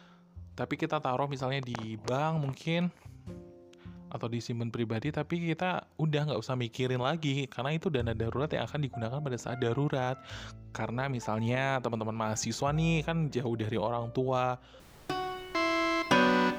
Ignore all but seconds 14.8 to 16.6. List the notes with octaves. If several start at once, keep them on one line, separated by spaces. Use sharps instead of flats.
F#4
E4 C6
F#3 B3 D4 C#5 G5